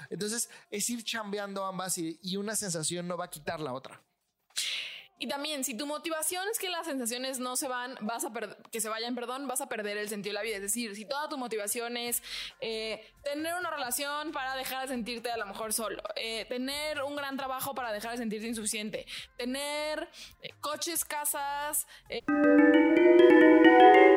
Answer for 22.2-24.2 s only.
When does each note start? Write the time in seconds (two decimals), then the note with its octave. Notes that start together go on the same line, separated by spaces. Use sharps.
22.28 D4 D5
22.43 D4 B4
22.58 D#4 B4
22.74 E4 B4
22.89 D#5
22.97 F4
23.04 D#5
23.19 F#4 B4
23.30 D#4
23.34 B4
23.41 E4
23.49 B4
23.65 E4 F#5
23.79 F#4 G#4
23.94 G4 C#5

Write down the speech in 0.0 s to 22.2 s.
Entonces es ir chambeando ambas y una sensación no va a quitar la otra. Y también, si tu motivación es que las sensaciones no se van, vas a que se vayan, perdón, vas a perder el sentido de la vida. Es decir, si toda tu motivación es eh, tener una relación para dejar de sentirte a lo mejor solo, eh, tener un gran trabajo para dejar de sentirte insuficiente, tener eh, coches, casas,